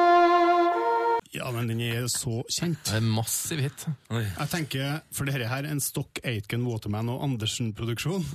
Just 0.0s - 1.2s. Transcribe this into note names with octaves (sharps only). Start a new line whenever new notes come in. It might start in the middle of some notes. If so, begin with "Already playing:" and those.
Already playing: F4
A#4